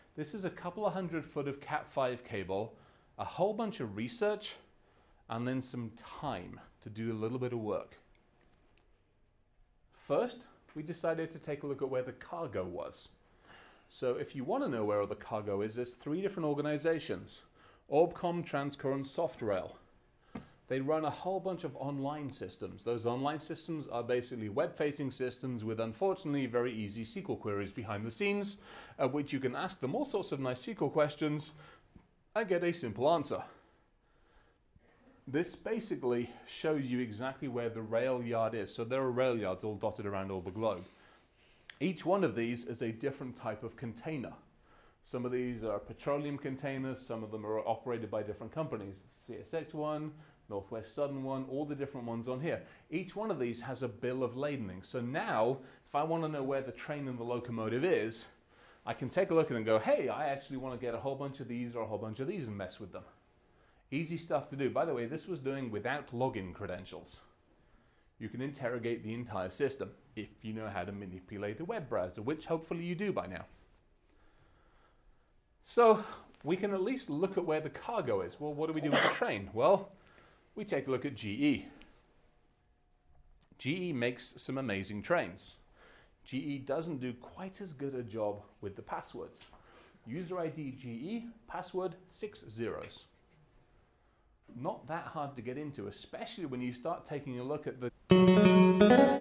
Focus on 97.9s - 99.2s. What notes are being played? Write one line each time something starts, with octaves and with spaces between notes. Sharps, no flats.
F#3
F#3
G#3
F#3
G#3
B3
C#4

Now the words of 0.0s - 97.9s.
This is a couple of hundred foot of Cat5 cable, a whole bunch of research, and then some time to do a little bit of work. First, we decided to take a look at where the cargo was. So if you want to know where all the cargo is, there's three different organizations. ORBCOMM, Transco, and SoftRail they run a whole bunch of online systems. Those online systems are basically web facing systems with unfortunately very easy SQL queries behind the scenes, at which you can ask them all sorts of nice SQL questions and get a simple answer. This basically shows you exactly where the rail yard is. So there are rail yards all dotted around all the globe. Each one of these is a different type of container. Some of these are petroleum containers, some of them are operated by different companies. CSX one, Northwest Southern one, all the different ones on here. Each one of these has a bill of ladening. So now, if I want to know where the train and the locomotive is, I can take a look at and go, hey, I actually want to get a whole bunch of these or a whole bunch of these and mess with them. Easy stuff to do. By the way, this was doing without login credentials. You can interrogate the entire system if you know how to manipulate a web browser, which hopefully you do by now. So we can at least look at where the cargo is. Well, what do we do with the train? Well, we take a look at GE. GE makes some amazing trains. GE doesn't do quite as good a job with the passwords. User ID GE, password six zeros. Not that hard to get into, especially when you start taking a look at the